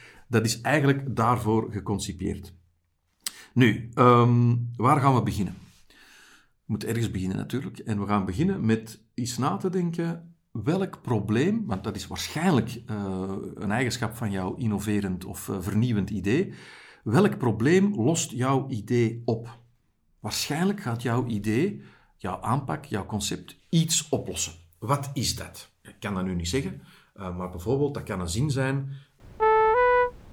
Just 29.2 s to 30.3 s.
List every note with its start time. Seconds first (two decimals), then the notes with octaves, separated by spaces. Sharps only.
29.41 A4
29.74 B4